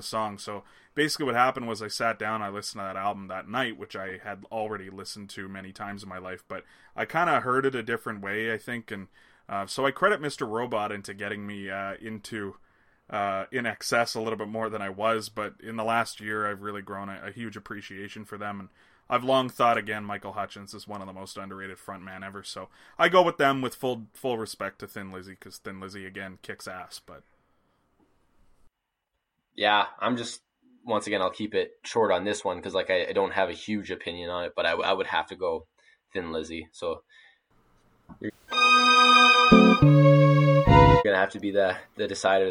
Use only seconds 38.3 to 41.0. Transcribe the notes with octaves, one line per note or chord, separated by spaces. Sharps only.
B3 D#6 G6
F#3 A3 C4
D3 C#5
G#1 C#2 B4 F5 A#5